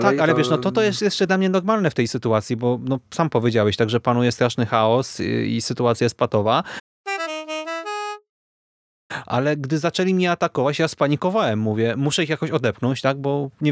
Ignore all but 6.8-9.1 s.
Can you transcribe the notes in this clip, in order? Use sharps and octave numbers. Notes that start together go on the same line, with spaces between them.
G4
E4
D#4
D#4
E4
G#4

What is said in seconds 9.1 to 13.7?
ale gdy zaczęli mnie atakować, ja spanikowałem, mówię, muszę ich jakoś odepchnąć, tak, bo nie